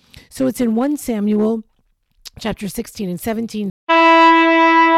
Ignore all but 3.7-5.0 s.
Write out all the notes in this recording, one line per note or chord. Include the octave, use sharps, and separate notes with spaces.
E4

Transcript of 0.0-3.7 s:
So it's in 1 Samuel chapter 16 and 17.